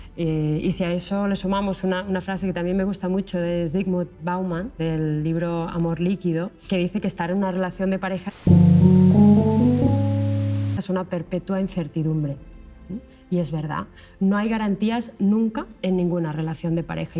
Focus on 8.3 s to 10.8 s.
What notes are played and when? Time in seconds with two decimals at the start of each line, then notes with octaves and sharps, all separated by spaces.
8.47 G2 D3 F3
8.81 F#3
9.14 G#3
9.37 A3
9.60 B3
9.82 G#2 C#4